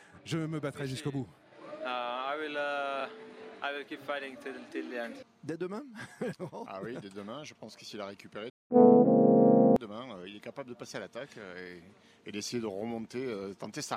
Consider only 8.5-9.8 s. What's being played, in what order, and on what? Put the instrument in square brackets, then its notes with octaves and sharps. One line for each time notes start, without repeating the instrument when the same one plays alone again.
[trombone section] C#3 E3 G#3 A3 B3
A#3 C4